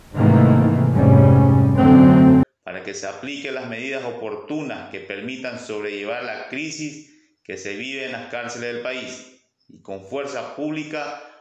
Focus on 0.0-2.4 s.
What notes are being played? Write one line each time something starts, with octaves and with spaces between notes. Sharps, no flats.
G#2 C3 D#3 E3 A3 A#3
F1 G#2 C3 G3 C#4
F#2 D3 F#3 A3 C4